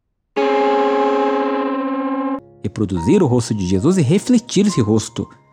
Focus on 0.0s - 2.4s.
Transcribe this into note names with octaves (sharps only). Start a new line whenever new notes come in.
C4 C#4 G#4